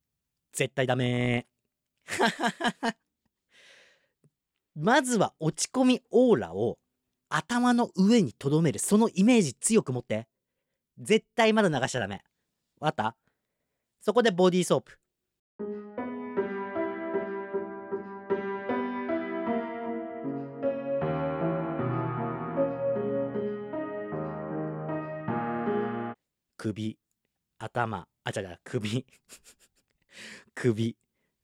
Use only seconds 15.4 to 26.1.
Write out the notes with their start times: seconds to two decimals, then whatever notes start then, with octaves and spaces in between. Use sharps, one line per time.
15.59 G#3
15.98 B3
16.37 G3
16.75 E4
17.14 G3
17.54 G3
17.92 G3
18.30 G3
18.69 B3
19.09 E4
19.47 A#3
19.86 A#3
20.24 C#3
20.63 C#4
21.01 D#2
21.41 E3
21.79 B2
22.17 A#3
22.57 C#4
22.96 G#3
23.34 G#3
23.73 D#4
24.12 D#2
24.50 D#3
24.89 D#4
25.28 A#2
25.66 G#3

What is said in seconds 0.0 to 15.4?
絶対ダメー。まずは落ち込みオーラを頭の上に留める。そのイメージ強く持って。絶対まだ流しちゃダメ。わかった？そこでボディーソープ。